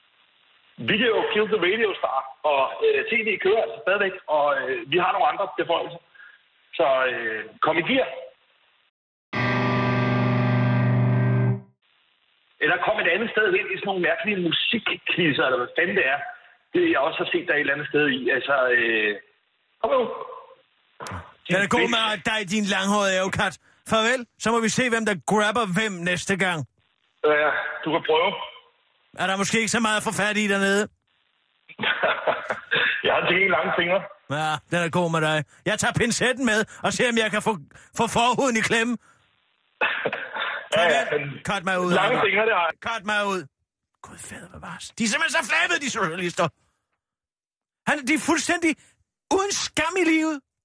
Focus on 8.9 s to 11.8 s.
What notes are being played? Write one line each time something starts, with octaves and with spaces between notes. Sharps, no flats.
B2 G3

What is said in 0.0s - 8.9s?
Video kill the radio star, og øh, tv kører altså stadigvæk, og øh, vi har nogle andre beføjelser. Så øh, kom i gear.